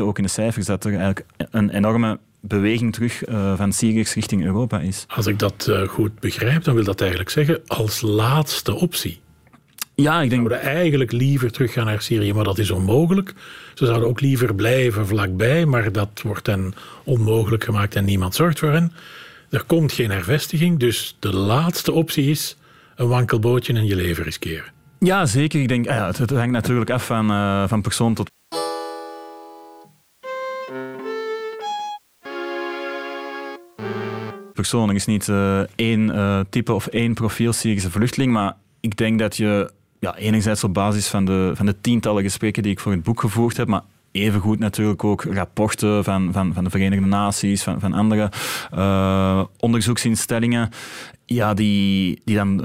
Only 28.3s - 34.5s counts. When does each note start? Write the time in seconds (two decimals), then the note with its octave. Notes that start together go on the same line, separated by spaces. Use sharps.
28.52 E4 G#4 B4 D5
30.24 C5
30.72 C3
31.01 A4
31.62 G#5
32.25 C#4 F4 G#4 C#5
33.79 A2 F#3 G#3 G4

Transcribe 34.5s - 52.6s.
persoon. Er is niet uh, één uh, type of één profiel Syrische vluchteling, maar ik denk dat je ja, enerzijds op basis van de, van de tientallen gesprekken die ik voor het boek gevoerd heb, maar evengoed natuurlijk ook rapporten van, van, van de Verenigde Naties, van, van andere uh, onderzoeksinstellingen, ja, die, die dan